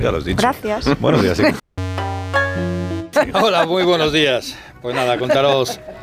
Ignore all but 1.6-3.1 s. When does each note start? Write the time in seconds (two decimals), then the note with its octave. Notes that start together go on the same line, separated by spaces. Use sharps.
1.78 F#2
1.98 G3
2.34 C#5 G#5 F6 A6
2.55 F3 C#4 F4
2.91 E4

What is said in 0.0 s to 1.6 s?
Ya lo has dicho. Gracias. Buenos días.